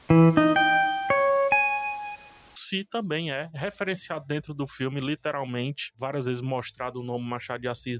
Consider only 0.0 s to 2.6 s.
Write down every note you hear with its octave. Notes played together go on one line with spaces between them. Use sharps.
E3
D#4
G5
C#5
G#5